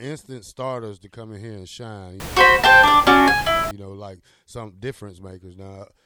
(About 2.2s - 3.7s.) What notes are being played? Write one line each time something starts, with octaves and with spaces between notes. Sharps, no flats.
F#4 C5 B5
C5 G5 A5
D4 D5
C#4 D4 F#4
G#5
E4